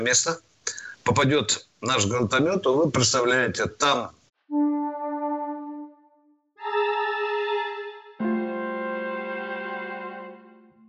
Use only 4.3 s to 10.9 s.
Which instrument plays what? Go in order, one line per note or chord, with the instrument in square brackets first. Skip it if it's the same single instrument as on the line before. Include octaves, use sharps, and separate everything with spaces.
[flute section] D4
[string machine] G#4 A5 A#5 E6 A6
[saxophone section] G3 F#4 C5 [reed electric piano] A3 F4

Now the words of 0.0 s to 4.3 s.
место, попадет наш гранатомет, то вы представляете, там